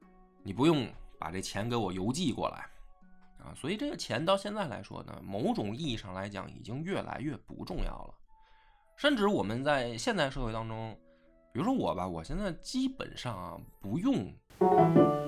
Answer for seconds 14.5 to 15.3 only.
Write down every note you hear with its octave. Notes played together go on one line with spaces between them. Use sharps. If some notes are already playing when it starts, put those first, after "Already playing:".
F#3 F#4
F#4
E3 E4
D3 D4